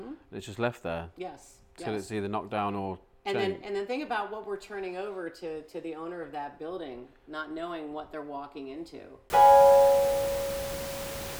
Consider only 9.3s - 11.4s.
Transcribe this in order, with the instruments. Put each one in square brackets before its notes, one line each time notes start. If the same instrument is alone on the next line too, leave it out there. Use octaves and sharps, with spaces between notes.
[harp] A#4 B4 C#5 F#5 G#5 B5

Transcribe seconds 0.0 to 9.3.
And it's just left there. Yes, till Yes. it's either knocked down or And then, and then think about what we're turning over to, to the owner of that building, not knowing what they're walking into